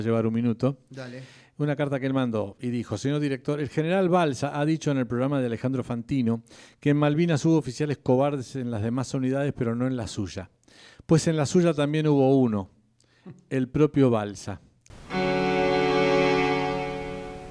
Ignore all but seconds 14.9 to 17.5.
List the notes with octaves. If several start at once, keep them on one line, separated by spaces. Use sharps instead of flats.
D3 F#3 C#4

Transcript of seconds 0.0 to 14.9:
llevar un minuto. Dale. Una carta que él mandó y dijo, señor director, el general Balsa ha dicho en el programa de Alejandro Fantino que en Malvinas hubo oficiales cobardes en las demás unidades, pero no en la suya. Pues en la suya también hubo uno, el propio Balsa.